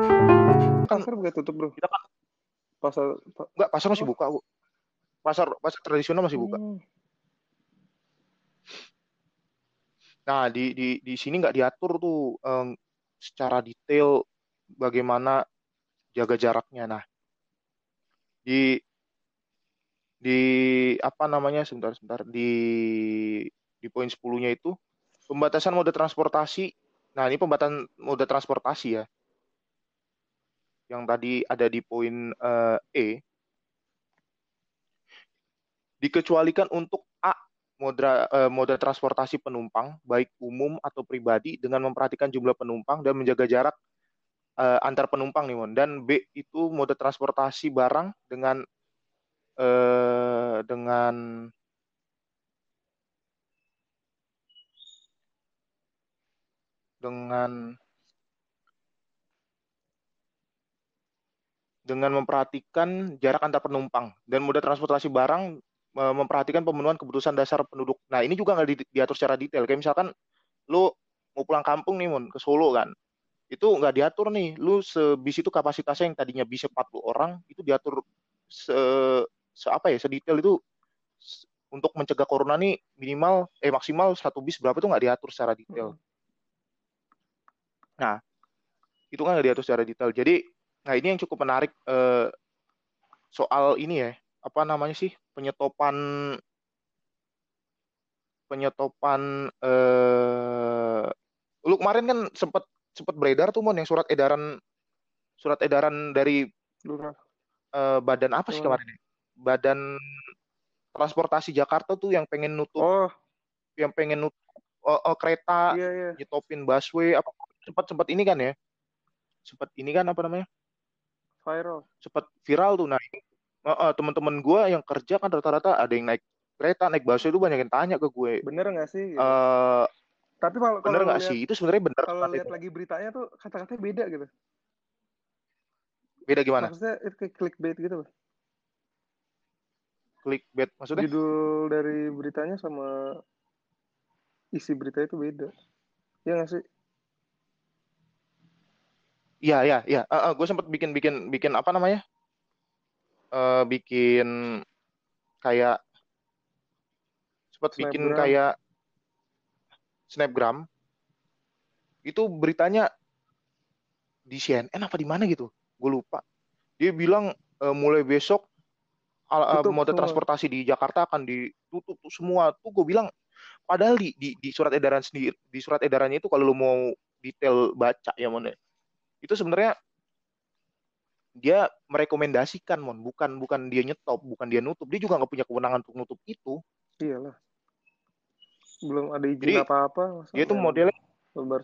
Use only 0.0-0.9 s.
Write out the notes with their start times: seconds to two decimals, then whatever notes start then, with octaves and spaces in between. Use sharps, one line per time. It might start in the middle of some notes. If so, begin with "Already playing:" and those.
Already playing: A3 A4
0.10 G4
0.19 A2
0.29 F4
0.48 C#3 F#4